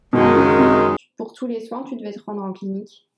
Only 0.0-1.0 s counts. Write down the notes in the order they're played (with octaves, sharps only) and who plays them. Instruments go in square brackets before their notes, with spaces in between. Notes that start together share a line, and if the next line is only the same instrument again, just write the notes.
[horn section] F#2 D#3 G#3 [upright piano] B2
[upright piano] C#3
C3